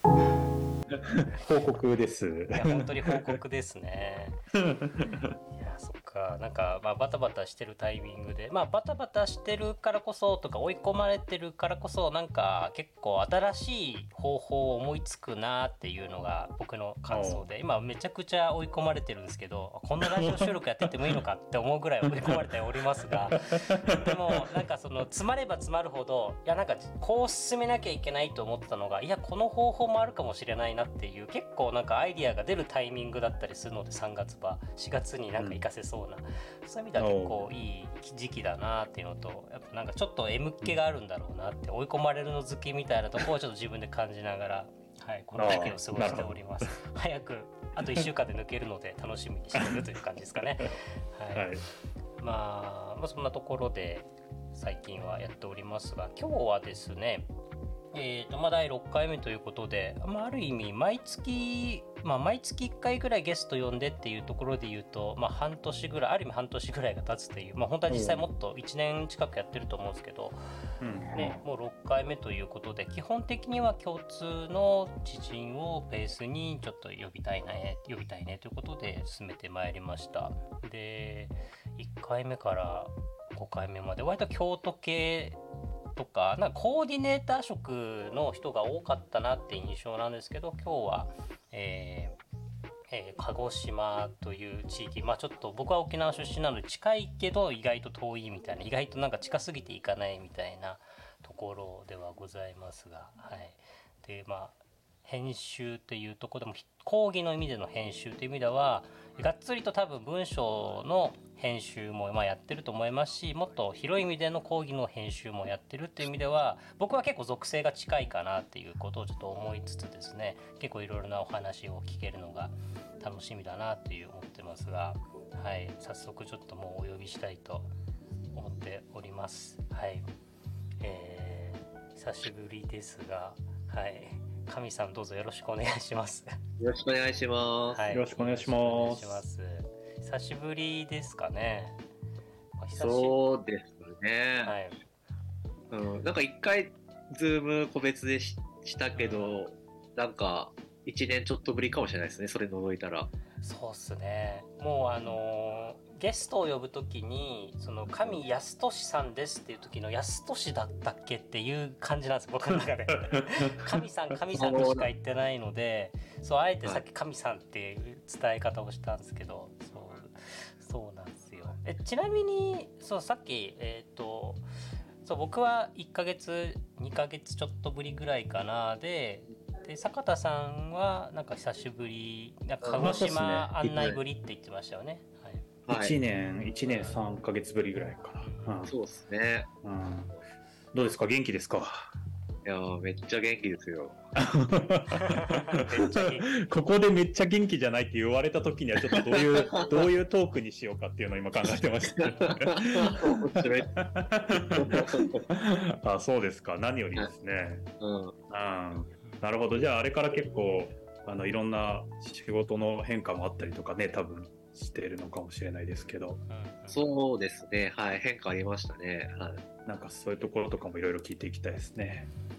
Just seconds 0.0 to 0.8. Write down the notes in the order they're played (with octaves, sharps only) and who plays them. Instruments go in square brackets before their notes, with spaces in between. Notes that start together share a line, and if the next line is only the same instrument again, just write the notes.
[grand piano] E2 C#3 E3 G#4 G#5